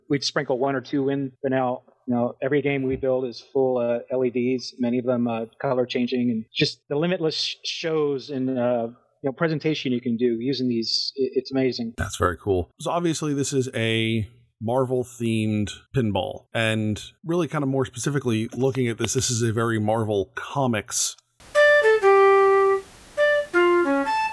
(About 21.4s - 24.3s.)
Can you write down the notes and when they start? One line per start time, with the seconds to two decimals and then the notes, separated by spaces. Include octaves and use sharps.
21.55 D5
21.83 A4
22.02 G4
23.17 D5
23.53 F4
23.84 C#4
24.05 A5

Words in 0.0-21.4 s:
we'd sprinkle one or two in, but now you know, every game we build is full uh, LEDs, many of them uh, color changing, and just the limitless shows and uh, you know presentation you can do using these. It's amazing. That's very cool. So obviously, this is a Marvel themed pinball, and really, kind of more specifically, looking at this, this is a very Marvel comics